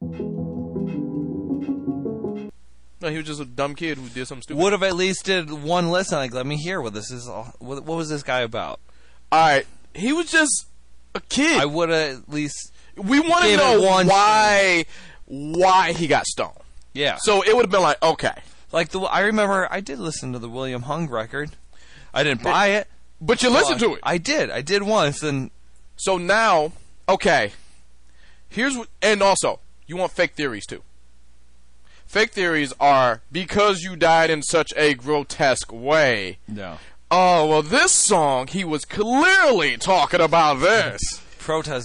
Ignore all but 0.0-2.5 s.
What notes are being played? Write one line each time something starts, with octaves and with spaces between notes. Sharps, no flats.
E2
G#3
E2
E2
G3
D3
D3
F#2
C#4
C#4
C#3
A3
G#3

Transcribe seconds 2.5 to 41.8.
No, he was just a dumb kid who did something stupid. Would have at least did one listen. Like, let me hear what this is. All, what, what was this guy about? All right, he was just a kid. I would have at least. we want to know why why he got stoned. Yeah. So it would have been like, okay, Like the I remember I did listen to the William Hung record. I didn't buy it. but you listen but to it. I did. I did once, and So now, okay, here's what, and also, you want fake theories too. Fake theories are because you died in such a grotesque way. no Oh, well, this song, he was clearly talking about this. protest